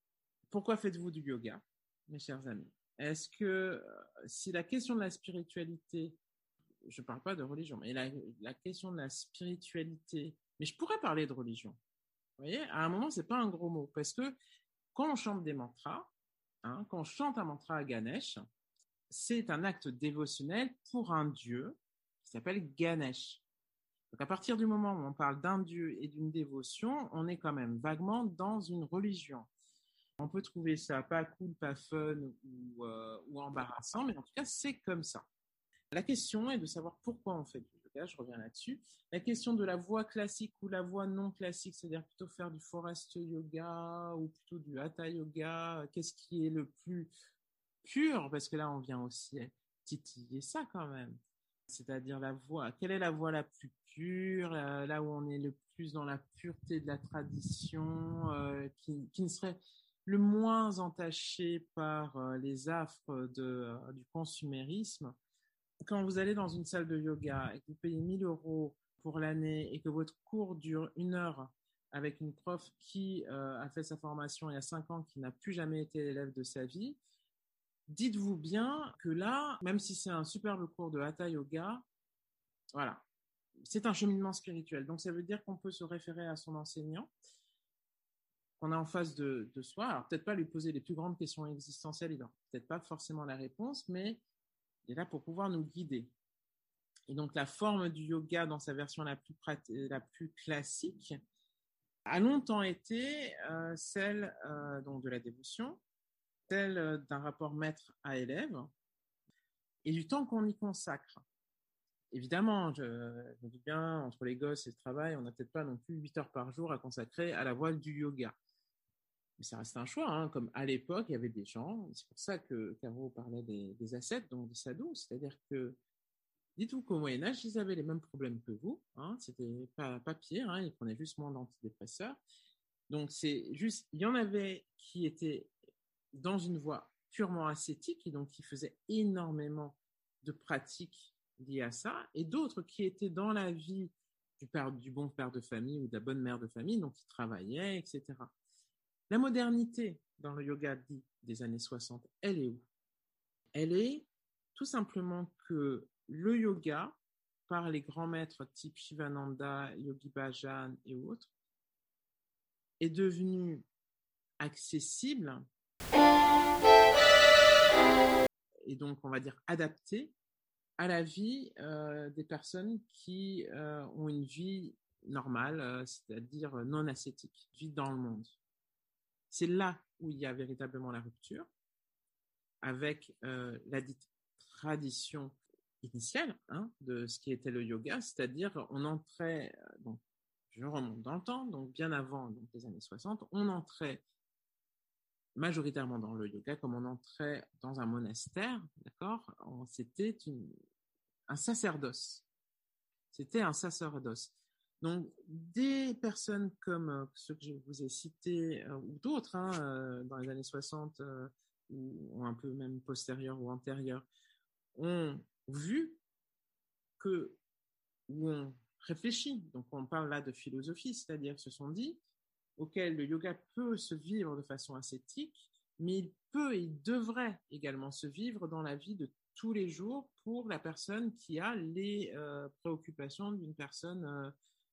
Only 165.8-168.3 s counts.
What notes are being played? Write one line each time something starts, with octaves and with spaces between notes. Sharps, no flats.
D4 F4
A4 C5 E5 G5
D5 D#5 E6 F#6 A6 B6
C4 E4 G4 G#4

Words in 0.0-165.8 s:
pourquoi faites-vous du yoga, mes chers amis? Est-ce que si la question de la spiritualité, je ne parle pas de religion, mais la, la, question de la spiritualité, mais je pourrais parler de religion. Vous voyez, à un moment, c'est pas un gros mot, parce que quand on chante des mantras, Hein, quand on chante un mantra à Ganesh, c'est un acte dévotionnel pour un dieu qui s'appelle Ganesh. Donc à partir du moment où on parle d'un dieu et d'une dévotion, on est quand même vaguement dans une religion. On peut trouver ça pas cool, pas fun ou, euh, ou embarrassant, mais en tout cas, c'est comme ça. La question est de savoir pourquoi on fait du yoga, je reviens là-dessus. La question de la voie classique ou la voie non classique, c'est-à-dire plutôt faire du forest yoga ou plutôt du hatha yoga, qu'est-ce qui est le plus pur? Parce que là, on vient aussi titiller ça quand même. C'est-à-dire la voie, quelle est la voie la plus pure, là où on est le plus dans la pureté de la tradition, euh, qui, ne serait le moins entaché par euh, les affres euh, du consumérisme? Quand vous allez dans une salle de yoga et que vous payez 1000 euros pour l'année et que votre cours dure une heure avec une prof qui euh, a fait sa formation il y a cinq ans, qui n'a plus jamais été élève de sa vie, dites-vous bien que là, même si c'est un superbe cours de hatha yoga, voilà, c'est un cheminement spirituel. Donc ça veut dire qu'on peut se référer à son enseignant qu'on a en face de, soi. Alors peut-être pas lui poser les plus grandes questions existentielles, il n'a peut-être pas forcément la réponse, mais il est là pour pouvoir nous guider. Et donc la forme du yoga dans sa version la plus, plus classique a longtemps été euh, celle euh, donc de la dévotion, celle d'un rapport maître à élève et du temps qu'on y consacre. Évidemment, je, me dis bien, entre les gosses et le travail, on n'a peut-être pas non plus 8 heures par jour à consacrer à la voile du yoga mais ça reste un choix. Hein. Comme à l'époque, il y avait des gens, c'est pour ça que Caro parlait des, ascètes, donc des sadhus, c'est-à-dire que, dites-vous qu'au Moyen-Âge, ils avaient les mêmes problèmes que vous, hein. c'était pas, pire, hein. ils prenaient juste moins d'antidépresseurs. Donc c'est juste, il y en avait qui étaient dans une voie purement ascétique et donc qui faisaient énormément de pratiques liées à ça, et d'autres qui étaient dans la vie du, du bon père de famille ou de la bonne mère de famille, donc qui travaillaient, etc. La modernité dans le yoga dit des années 60, elle est où? Elle est tout simplement que le yoga, par les grands maîtres type Shivananda, Yogi Bhajan et autres, est devenu accessible